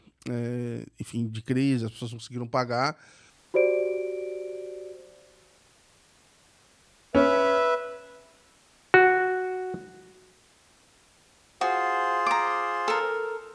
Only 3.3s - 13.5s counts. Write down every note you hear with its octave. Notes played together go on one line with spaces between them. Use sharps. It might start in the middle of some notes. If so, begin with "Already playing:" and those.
F#4 G4 C5 D5 D7
C#4 B4 E5
F#4
F4 F#4 G#4 C5
A#5 D6
A4 A#4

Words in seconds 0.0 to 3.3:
é, enfim, de crise, as pessoas conseguiram pagar.